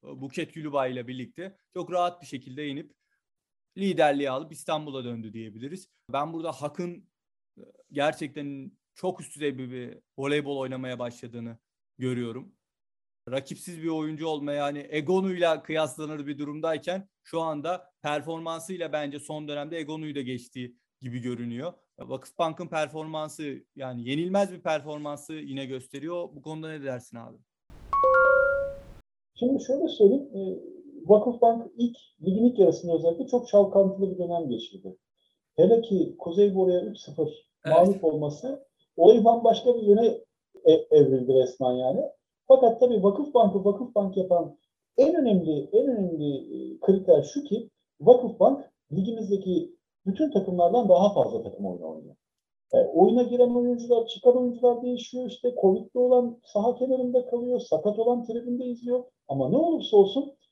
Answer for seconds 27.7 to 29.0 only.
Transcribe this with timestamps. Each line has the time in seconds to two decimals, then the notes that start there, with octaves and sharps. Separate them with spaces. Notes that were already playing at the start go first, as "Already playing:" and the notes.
27.93 C#6
28.04 C5
28.14 F6
28.25 C#5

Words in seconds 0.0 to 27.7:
Buket Gülübay ile birlikte çok rahat bir şekilde inip liderliği alıp İstanbul'a döndü diyebiliriz. Ben burada Hak'ın gerçekten çok üst düzey bir, bir voleybol oynamaya başladığını görüyorum rakipsiz bir oyuncu olma yani Egonu'yla kıyaslanır bir durumdayken şu anda performansıyla bence son dönemde Egonu'yu da geçtiği gibi görünüyor. Vakıfbank'ın performansı yani yenilmez bir performansı yine gösteriyor. Bu konuda ne dersin abi?